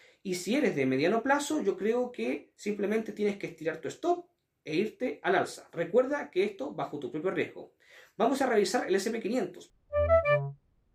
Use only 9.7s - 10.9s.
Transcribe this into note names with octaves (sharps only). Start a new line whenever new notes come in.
E2 D5
E5
C#3 D5